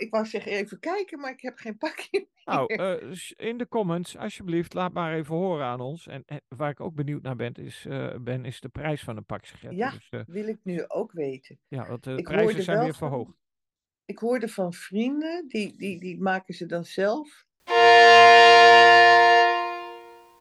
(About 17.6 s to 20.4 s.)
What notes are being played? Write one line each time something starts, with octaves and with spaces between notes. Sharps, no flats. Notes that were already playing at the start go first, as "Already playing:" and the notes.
F4 A#4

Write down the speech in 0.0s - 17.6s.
Ik wou zeggen even kijken, maar ik heb geen pakje. Nou, uh, in de comments, alsjeblieft, laat maar even horen aan ons. En, waar ik ook benieuwd naar ben, is, uh, ben, is de prijs van een pak sigaretten. Ja, dus, uh, wil ik nu ook weten. Ja, want de prijzen zijn weer verhoogd. ik hoorde van vrienden, die, die, die maken ze dan zelf.